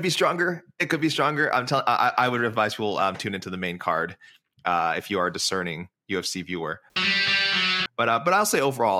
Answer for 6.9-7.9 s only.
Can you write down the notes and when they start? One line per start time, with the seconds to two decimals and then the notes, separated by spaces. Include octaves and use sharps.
6.97 F#3
7.03 G3
7.28 G3
7.52 F#3